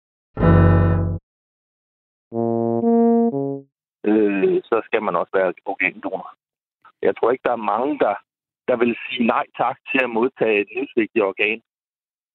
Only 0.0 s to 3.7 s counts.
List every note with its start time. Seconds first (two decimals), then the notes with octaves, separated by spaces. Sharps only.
0.37 F#1 E3
2.34 A#2
2.82 A#3
3.32 C#3